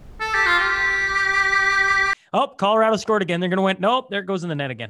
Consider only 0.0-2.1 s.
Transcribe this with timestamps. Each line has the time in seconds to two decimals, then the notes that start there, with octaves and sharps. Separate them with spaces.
0.20 A4
0.34 G4
0.46 F4
0.59 G4